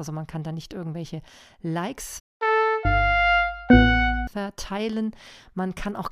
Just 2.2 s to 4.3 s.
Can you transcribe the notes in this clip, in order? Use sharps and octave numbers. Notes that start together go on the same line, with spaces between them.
A4
G1 F5
A1 B3 F#5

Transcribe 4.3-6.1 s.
verteilen. Man kann auch